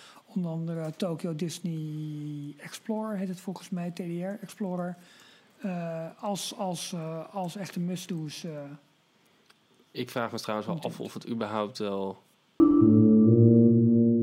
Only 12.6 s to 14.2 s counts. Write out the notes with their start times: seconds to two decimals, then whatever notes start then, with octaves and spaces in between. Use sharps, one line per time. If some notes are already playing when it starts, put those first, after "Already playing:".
Already playing: D4 E4
12.81 A2
13.26 A#2
13.70 A#2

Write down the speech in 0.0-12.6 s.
onder andere Tokyo Disney Explorer heet het volgens mij, TDR Explorer. eh, als, als, eh, als echte must-do's. eh, Ik vraag me trouwens wel af of het überhaupt wel